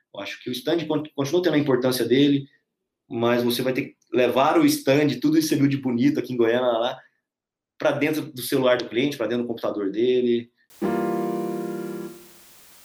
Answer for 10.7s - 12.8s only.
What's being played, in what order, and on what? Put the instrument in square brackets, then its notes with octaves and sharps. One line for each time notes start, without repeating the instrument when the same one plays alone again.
[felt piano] E3 G3 A#3 F4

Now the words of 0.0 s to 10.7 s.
Eu acho que o stand continua tendo a importância dele, mas você vai ter que levar o stand, tudo isso você viu de bonito aqui em Goiânia, lá, para dentro do celular do cliente, para dentro do computador dele.